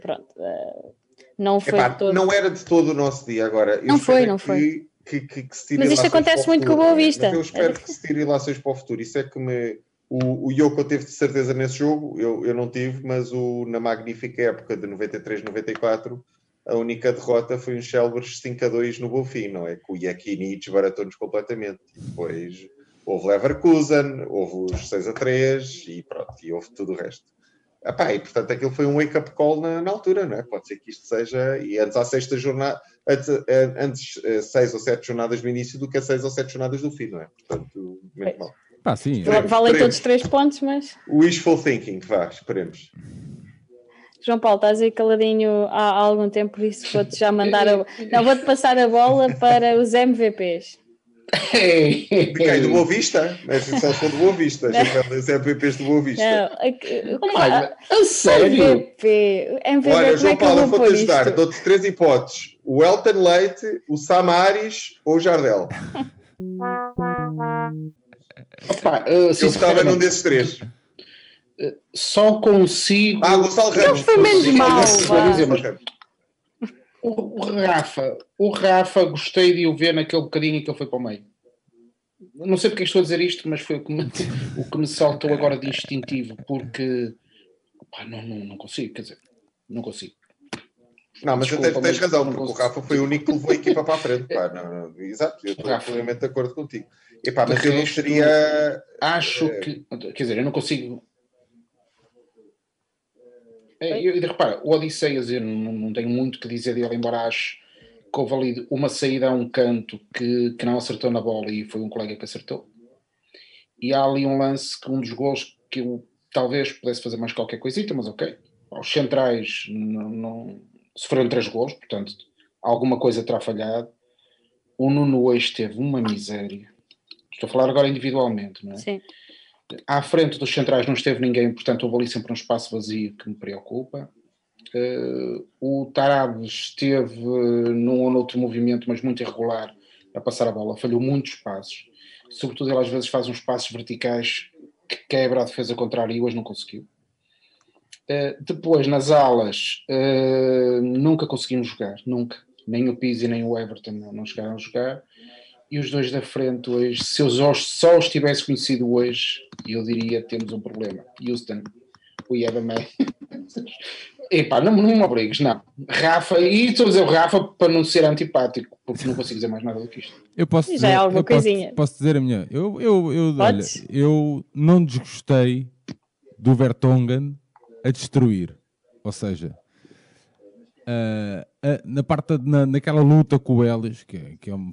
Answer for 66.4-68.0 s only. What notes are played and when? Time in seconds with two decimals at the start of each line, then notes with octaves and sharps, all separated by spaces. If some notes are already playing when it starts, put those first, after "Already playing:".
Already playing: F#3
66.60 B3
66.98 F3 B3
67.18 D#3
67.38 A#3